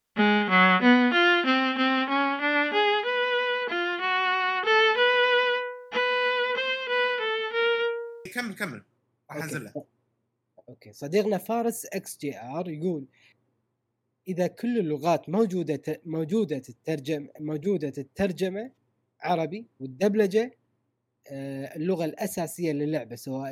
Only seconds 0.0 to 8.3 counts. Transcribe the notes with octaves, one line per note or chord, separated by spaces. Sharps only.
G#3
F#3
B3
F4
C4
C4
C#4
D4
G#4
B4
F4
F#4
A4
B4
B4
C5
B4
A4
A#4